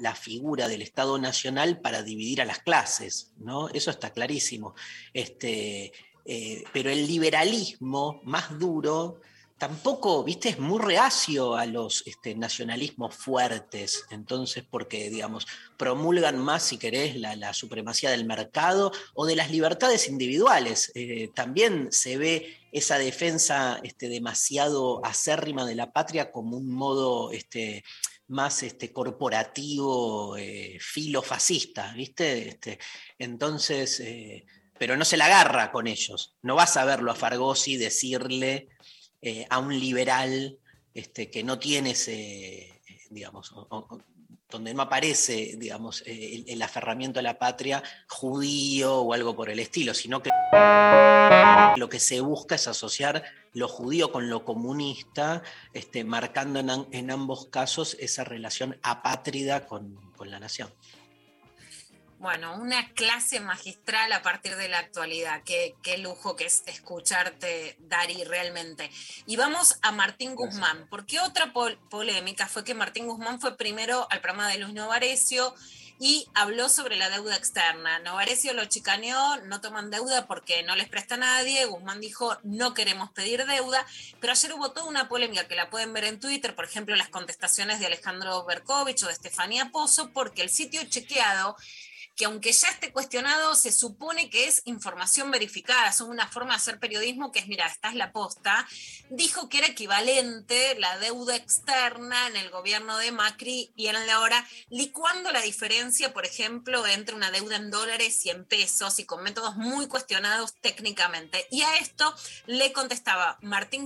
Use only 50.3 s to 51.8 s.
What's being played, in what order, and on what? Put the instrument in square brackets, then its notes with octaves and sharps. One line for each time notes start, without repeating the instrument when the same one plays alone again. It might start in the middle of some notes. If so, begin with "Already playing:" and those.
Already playing: [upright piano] F#5
[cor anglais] G#3 [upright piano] D#5
[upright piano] C#5
[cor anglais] F#3 [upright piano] D#5
[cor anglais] G#3 [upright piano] A#5
[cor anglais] G#3 [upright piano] G#5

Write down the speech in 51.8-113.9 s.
lo que se busca es asociar lo judío con lo comunista, este, marcando en, am- en ambos casos esa relación apátrida con la nación. Bueno, una clase magistral a partir de la actualidad. Qué, qué lujo que es escucharte, Dari, realmente. Y vamos a Martín Guzmán, porque otra pol- polémica fue que Martín Guzmán fue primero al programa de Luis Novarecio y habló sobre la deuda externa. Novarecio lo chicaneó, no toman deuda porque no les presta a nadie. Guzmán dijo, no queremos pedir deuda. Pero ayer hubo toda una polémica que la pueden ver en Twitter, por ejemplo, las contestaciones de Alejandro Berkovich o de Estefanía Pozo, porque el sitio chequeado que aunque ya esté cuestionado, se supone que es información verificada, son una forma de hacer periodismo que es, mira, esta es la posta, dijo que era equivalente la deuda externa en el gobierno de Macri y en la hora, licuando la diferencia, por ejemplo, entre una deuda en dólares y en pesos y con métodos muy cuestionados técnicamente. Y a esto le contestaba Martín